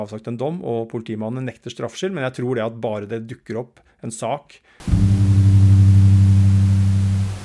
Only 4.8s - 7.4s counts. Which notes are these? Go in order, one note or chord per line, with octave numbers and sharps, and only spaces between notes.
A1 G2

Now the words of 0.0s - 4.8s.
avsagt en dom, og politimannen nekter straffskyld, men jeg tror det at bare det dukker opp en sak